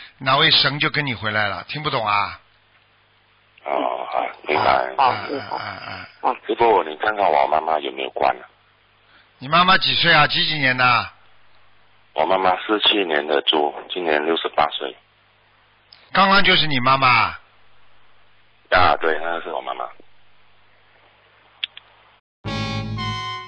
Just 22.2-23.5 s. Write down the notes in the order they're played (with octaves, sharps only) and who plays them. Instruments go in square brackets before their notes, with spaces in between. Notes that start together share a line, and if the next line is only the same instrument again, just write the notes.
[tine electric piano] G#1 A2 G#3 [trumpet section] G3 C#4
[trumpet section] F#4 C6